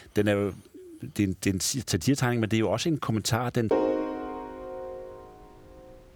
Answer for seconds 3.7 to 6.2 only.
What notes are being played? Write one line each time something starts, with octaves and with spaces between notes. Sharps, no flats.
C4 D#4 F#4 G#4 A#4 C5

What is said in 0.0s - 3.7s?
den er jo det er en, det er en satiretegning, men det er jo også en kommentar, den